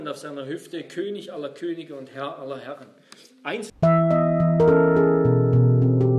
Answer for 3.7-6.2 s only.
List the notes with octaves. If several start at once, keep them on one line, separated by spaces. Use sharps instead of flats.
E3 E5
B3 D#5
E3
A#4
C#4 A4
C#4 G#4
B2
B2
C4
G4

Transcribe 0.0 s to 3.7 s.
und auf seiner Hüfte, König aller Könige und Herr aller Herren. Eins